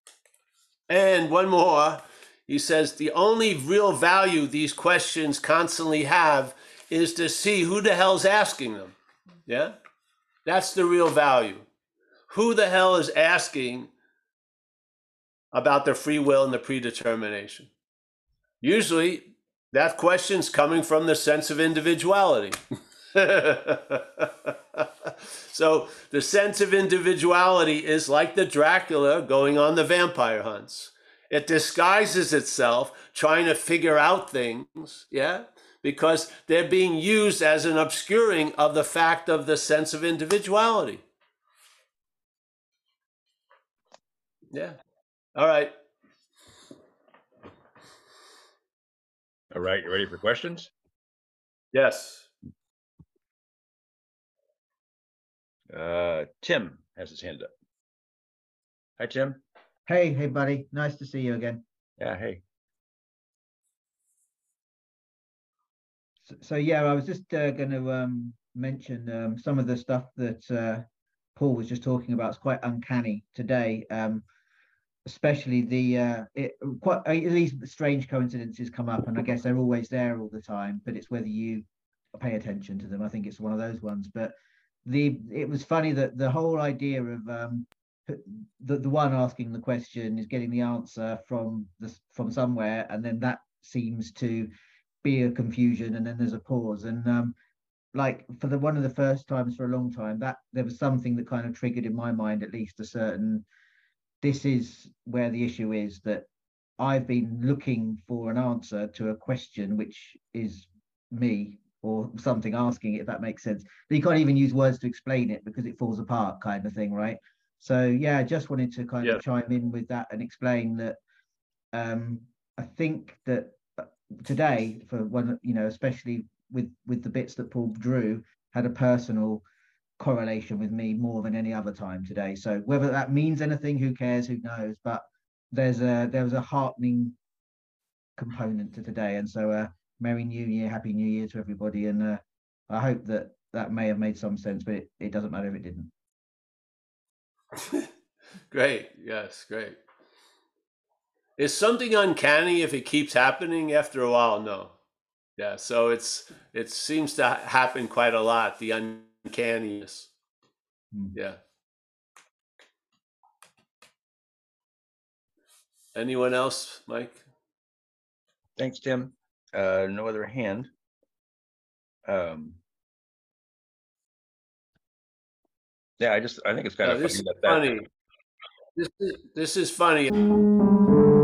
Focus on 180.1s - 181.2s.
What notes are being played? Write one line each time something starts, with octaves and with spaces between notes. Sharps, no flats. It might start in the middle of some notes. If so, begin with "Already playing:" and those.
Already playing: G#3
G#3
G3
D3